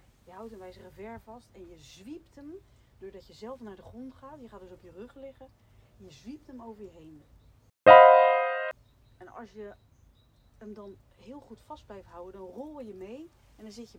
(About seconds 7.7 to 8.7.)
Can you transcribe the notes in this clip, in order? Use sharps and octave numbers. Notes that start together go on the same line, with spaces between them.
C5 D#5 F5 F#5 B5